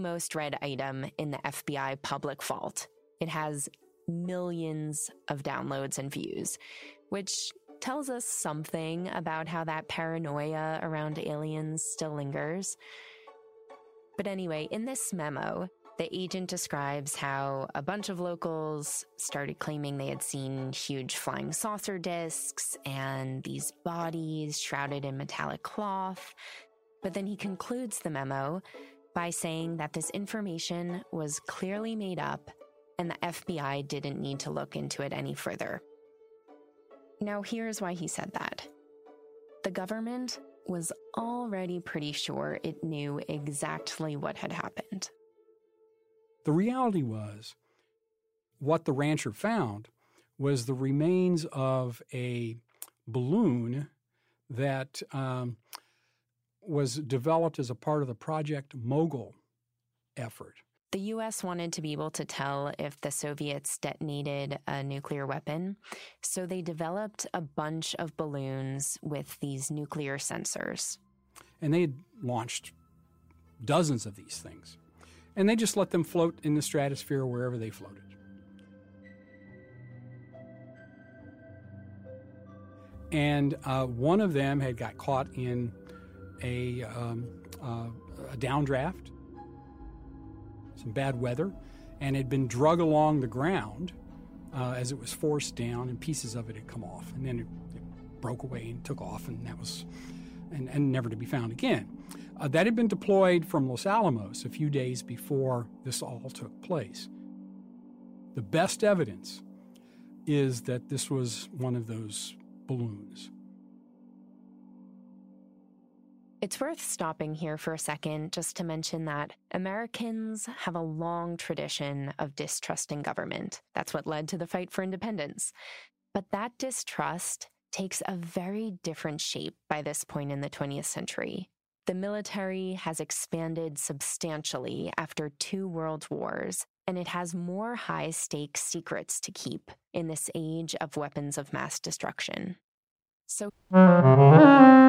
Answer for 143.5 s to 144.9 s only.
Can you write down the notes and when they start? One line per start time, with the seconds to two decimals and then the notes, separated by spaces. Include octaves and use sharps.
143.73 F#3
143.88 F3
144.02 C3
144.16 C#3
144.31 D#3
144.39 D#4
144.46 C#4
144.60 C4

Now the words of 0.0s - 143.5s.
most read item in the FBI public vault. It has millions of downloads and views, which tells us something about how that paranoia around aliens still lingers. But anyway, in this memo, the agent describes how a bunch of locals started claiming they had seen huge flying saucer discs and these bodies shrouded in metallic cloth. But then he concludes the memo by saying that this information was clearly made up and the FBI didn't need to look into it any further. Now, here's why he said that. The government was already pretty sure it knew exactly what had happened. The reality was, what the rancher found was the remains of a balloon that um, was developed as a part of the Project Mogul effort. The US wanted to be able to tell if the Soviets detonated a nuclear weapon, so they developed a bunch of balloons with these nuclear sensors. And they had launched dozens of these things and they just let them float in the stratosphere wherever they floated. And uh, one of them had got caught in a, um, uh, a downdraft, some bad weather, and had been drug along the ground uh, as it was forced down, and pieces of it had come off. And then it, it broke away and took off, and that was and, and never to be found again. Uh, that had been deployed from Los Alamos a few days before this all took place. The best evidence is that this was one of those balloons. It's worth stopping here for a second just to mention that Americans have a long tradition of distrusting government. That's what led to the fight for independence. But that distrust takes a very different shape by this point in the 20th century. The military has expanded substantially after two world wars, and it has more high stakes secrets to keep in this age of weapons of mass destruction. So